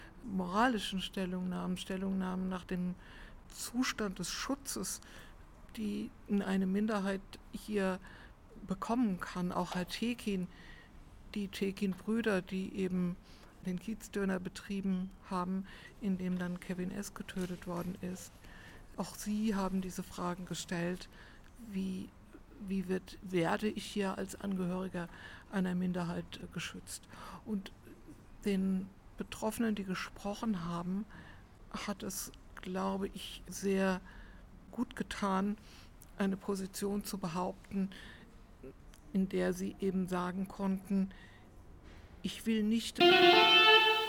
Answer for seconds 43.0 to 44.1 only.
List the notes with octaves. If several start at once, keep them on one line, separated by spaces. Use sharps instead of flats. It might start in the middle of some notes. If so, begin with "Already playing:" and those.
F4
F#4
F4
A4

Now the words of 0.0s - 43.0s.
moralischen Stellungnahmen, Stellungnahmen nach dem Zustand des Schutzes, die eine Minderheit hier bekommen kann. Auch Herr Tekin, die Tekin-Brüder, die eben den Kiezdöner betrieben haben, in dem dann Kevin S. getötet worden ist. Auch sie haben diese Fragen gestellt, wie wie wird, werde ich hier als Angehöriger einer Minderheit geschützt. Und den Betroffenen, die gesprochen haben, hat es, glaube ich, sehr gut getan, eine Position zu behaupten, in der sie eben sagen konnten, ich will nicht,